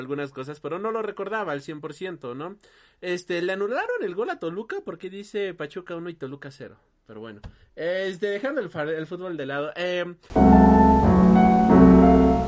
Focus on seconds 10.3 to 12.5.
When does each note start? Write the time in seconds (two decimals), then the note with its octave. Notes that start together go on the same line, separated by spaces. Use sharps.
10.36 C#2 C3 F#3 A3 F#5
10.47 F#5
10.52 A5
10.69 A5
11.02 A1 A2 F#3
11.36 F#5
11.69 C2 C3 F#3 A3
12.02 F5